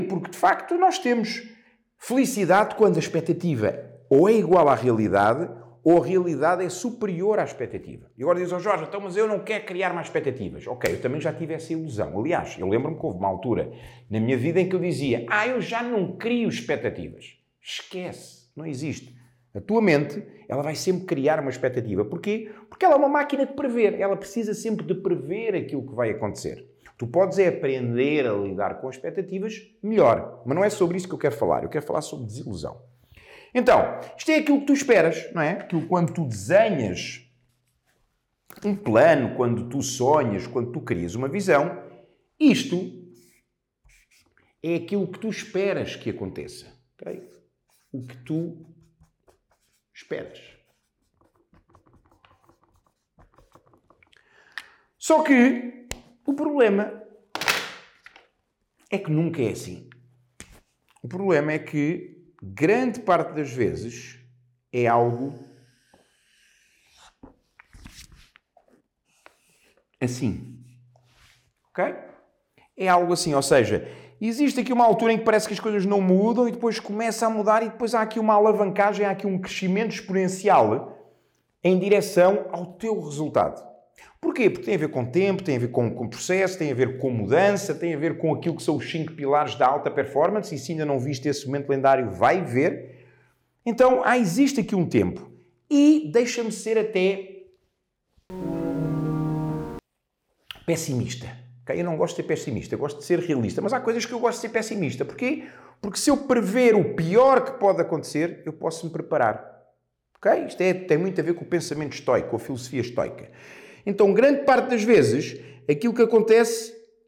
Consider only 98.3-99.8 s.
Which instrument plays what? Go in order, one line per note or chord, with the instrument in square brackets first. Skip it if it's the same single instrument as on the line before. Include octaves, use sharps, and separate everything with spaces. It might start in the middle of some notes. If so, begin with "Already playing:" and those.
Already playing: [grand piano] F#3
[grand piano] C#3 [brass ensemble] E3
[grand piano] C#3
[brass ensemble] D#3
[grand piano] A#3
A#3
A#3
D2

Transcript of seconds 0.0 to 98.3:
Porque de facto nós temos felicidade quando a expectativa ou é igual à realidade ou a realidade é superior à expectativa. E agora diz ao oh, Jorge, então, mas eu não quero criar mais expectativas. Ok, eu também já tive essa ilusão. Aliás, eu lembro-me que houve uma altura na minha vida em que eu dizia, ah, eu já não crio expectativas. Esquece, não existe. A tua mente, ela vai sempre criar uma expectativa. Porquê? Porque ela é uma máquina de prever. Ela precisa sempre de prever aquilo que vai acontecer. Tu podes é aprender a lidar com expectativas melhor. Mas não é sobre isso que eu quero falar. Eu quero falar sobre desilusão. Então, isto é aquilo que tu esperas, não é? Aquilo quando tu desenhas um plano, quando tu sonhas, quando tu crias uma visão, isto é aquilo que tu esperas que aconteça. Okay? O que tu esperas. Só que o problema é que nunca é assim. O problema é que grande parte das vezes é algo assim. Ok? É algo assim, ou seja, existe aqui uma altura em que parece que as coisas não mudam e depois começa a mudar e depois há aqui uma alavancagem, há aqui um crescimento exponencial em direção ao teu resultado. Porquê? Porque tem a ver com tempo, tem a ver com, com processo, tem a ver com mudança, tem a ver com aquilo que são os cinco pilares da alta performance, e se ainda não viste esse momento lendário, vai ver. Então, ah, existe aqui um tempo. E deixa-me ser até